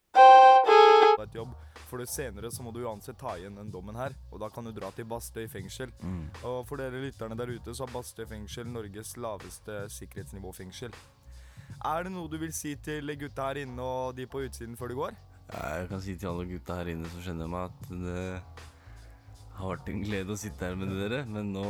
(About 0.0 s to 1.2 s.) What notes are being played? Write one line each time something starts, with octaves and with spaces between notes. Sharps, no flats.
C5 G5
G#4 A4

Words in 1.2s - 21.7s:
deg et jobb. For det senere så må du uansett ta igjen den dommen her, og da kan du dra til Bastøy fengsel. Mm. Og for dere lytterne der ute, så har Bastøy fengsel Norges laveste sikkerhetsnivåfengsel. Er det noe du vil si til gutta her inne og de på utsiden før du går? Jeg kan si til alle gutta her inne som kjenner meg, at det har vært en glede å sitte her med dere, men nå